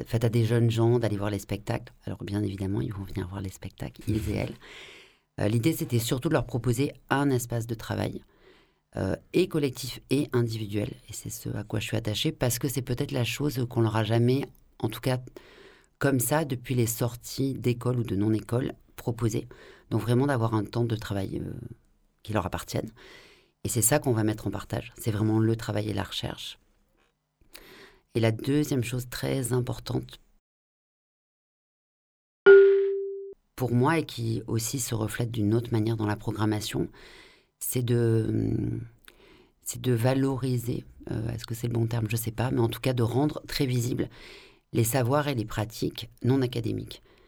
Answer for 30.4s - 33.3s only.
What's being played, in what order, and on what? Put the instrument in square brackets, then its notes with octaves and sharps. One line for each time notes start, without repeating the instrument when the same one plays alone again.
[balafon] G4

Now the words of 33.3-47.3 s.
pour moi et qui aussi se reflète d'une autre manière dans la programmation, c'est de, c'est de valoriser euh, est-ce que c'est le bon terme? Je ne sais pas, mais en tout cas de rendre très visibles les savoirs et les pratiques non académiques.